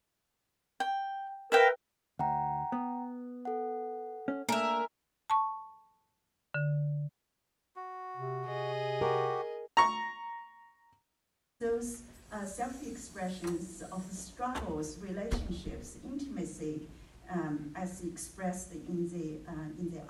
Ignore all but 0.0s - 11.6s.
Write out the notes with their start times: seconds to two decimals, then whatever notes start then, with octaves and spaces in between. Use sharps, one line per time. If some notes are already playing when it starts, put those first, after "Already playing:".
0.80 G5
1.52 A#4 B4 E5 F5 G5
2.19 D2 F#5 G5 A#5
2.72 B3
3.45 A4 F#5
4.28 C#4
4.49 A3 A#3 D4 A#4 E5 G#5
5.30 A5 C#6
6.54 D3
7.76 F#4
8.17 C3
8.46 C3 G#4 D#5
9.01 F#4 G4 A#4
9.77 A#5 C#6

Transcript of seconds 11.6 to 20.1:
those uh, self-expressions of struggles, relationships, intimacy, um, as expressed in the, uh, in the